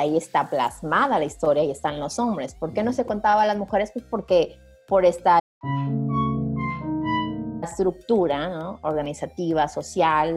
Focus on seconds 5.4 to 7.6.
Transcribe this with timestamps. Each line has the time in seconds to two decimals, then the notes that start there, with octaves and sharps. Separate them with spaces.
5.63 C#3 B5
5.87 A3
6.10 D2 C#6
6.33 E3
6.56 F#3 C6
6.81 D#4
7.04 A2 B5
7.27 A#3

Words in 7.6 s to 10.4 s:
estructura ¿no? organizativa, social,